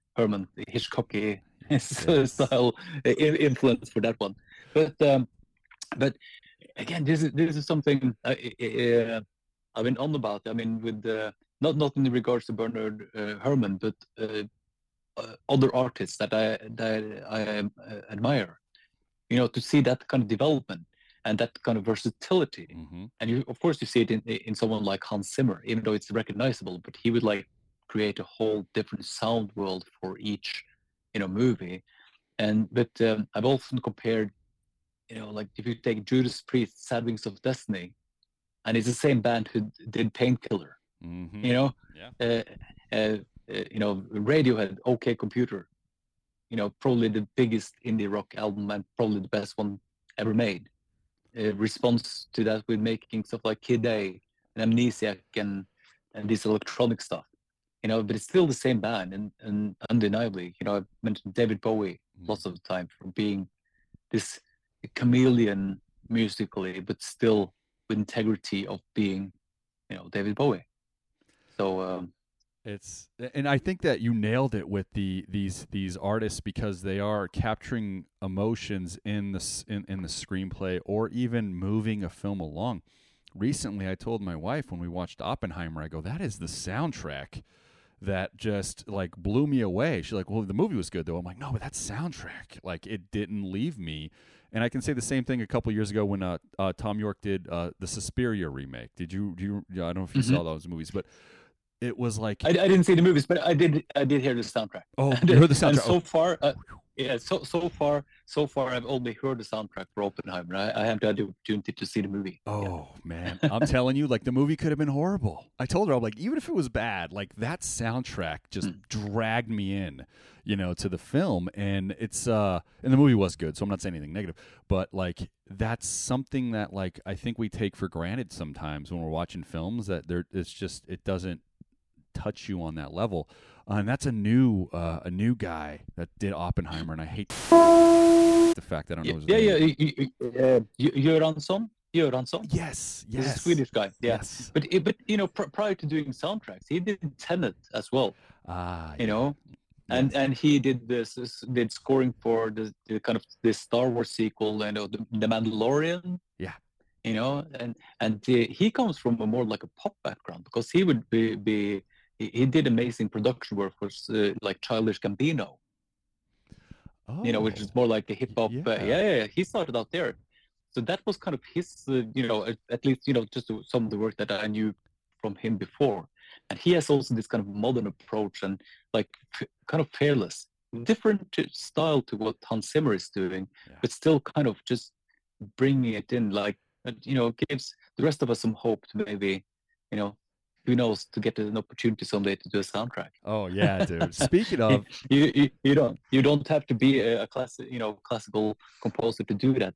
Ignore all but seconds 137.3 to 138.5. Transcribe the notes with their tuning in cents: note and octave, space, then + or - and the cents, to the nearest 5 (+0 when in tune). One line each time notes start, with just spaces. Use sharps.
E4 +30